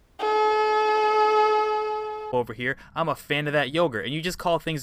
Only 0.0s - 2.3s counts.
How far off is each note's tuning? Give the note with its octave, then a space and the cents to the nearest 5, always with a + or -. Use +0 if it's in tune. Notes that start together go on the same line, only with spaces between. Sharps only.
A4 -45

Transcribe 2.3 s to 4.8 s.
over here, I'm a fan of that yogurt. And you just call things